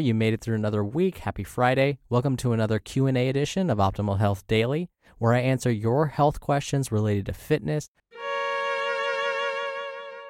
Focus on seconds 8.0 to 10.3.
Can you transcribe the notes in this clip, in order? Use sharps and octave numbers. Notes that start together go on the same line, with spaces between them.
A#4 C#5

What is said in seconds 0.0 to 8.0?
you made it through another week. Happy Friday. Welcome to another Q&A edition of Optimal Health Daily, where I answer your health questions related to fitness,